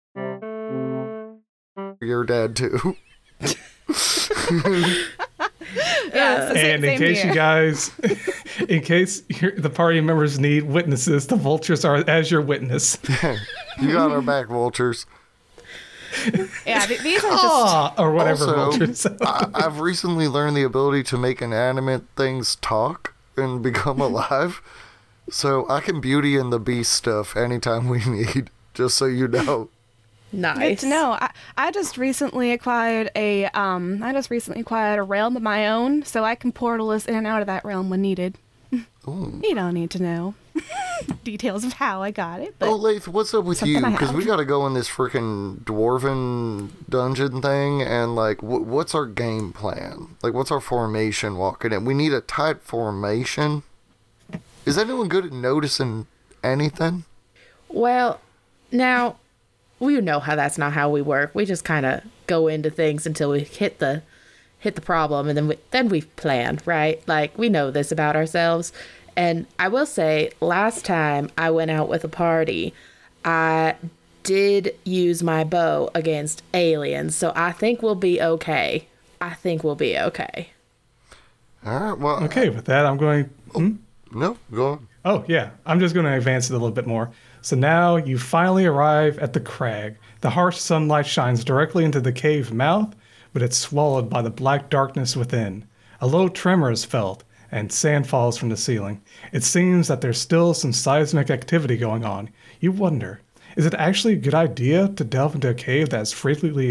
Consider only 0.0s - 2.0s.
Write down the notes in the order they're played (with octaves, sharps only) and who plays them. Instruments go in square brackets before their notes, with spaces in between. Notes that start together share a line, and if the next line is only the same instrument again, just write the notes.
[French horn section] C3 [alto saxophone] G3
[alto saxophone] A3
[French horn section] C3
[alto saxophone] G3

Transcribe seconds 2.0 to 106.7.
your dad too. Yeah, so sa- and in case here. you guys, in case the party members need witnesses, the vultures are as your witness. You got our back, vultures. Yeah, th- these are just Ah, or whatever Also, vultures. I, I've recently learned the ability to make inanimate things talk and become alive. So I can beauty and the beast stuff anytime we need, just so you know. Nice. Good to know. I, I just recently acquired a um I just recently acquired a realm of my own, so I can portal us in and out of that realm when needed. You don't need to know details of how I got it, but oh, Lath, what's up with you? Because we got to go in this freaking dwarven dungeon thing, and like, wh- what's our game plan? Like, what's our formation walking in? We need a tight formation. Is anyone good at noticing anything? Well, now we know how that's not how we work. We just kind of go into things until we hit the hit the problem, and then we then we plan, right? Like we know this about ourselves. And I will say, last time I went out with a party, I did use my bow against aliens, so I think we'll be okay. I think we'll be okay. All right. Well, okay, with that, I'm going. hmm? No, go on. Oh, yeah. I'm just going to advance it a little bit more. So now you finally arrive at the crag. The harsh sunlight shines directly into the cave mouth, but it's swallowed by the black darkness within. A low tremor is felt, and sand falls from the ceiling. It seems that there's still some seismic activity going on. You wonder, is it actually a good idea to delve into a cave that's frequently